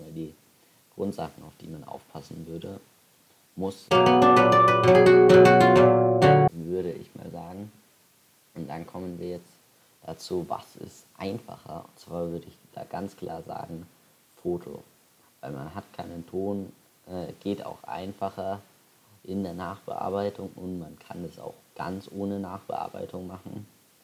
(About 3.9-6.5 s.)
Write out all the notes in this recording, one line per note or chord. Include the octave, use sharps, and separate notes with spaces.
B2 F#3 A#3
B3
D4
A#2 F#3 B4
D5
B4
B2 F#3
G#4
F#4
B2 F#3 F#4
F#4
F4
A#2 F#3
D3 F#3 F#4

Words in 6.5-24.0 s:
würde ich mal sagen. Und dann kommen wir jetzt dazu, was ist einfacher. Und zwar würde ich da ganz klar sagen, Foto. Weil man hat keinen Ton, äh, geht auch einfacher in der Nachbearbeitung und man kann es auch ganz ohne Nachbearbeitung machen.